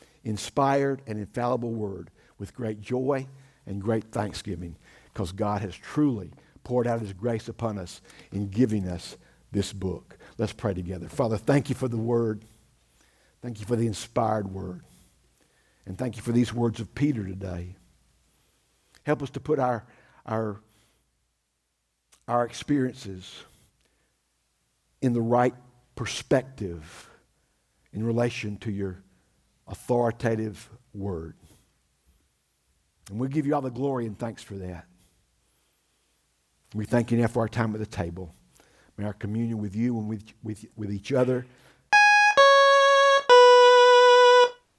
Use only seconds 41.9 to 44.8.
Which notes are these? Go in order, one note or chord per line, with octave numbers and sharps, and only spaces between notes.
G#5
C#5
B4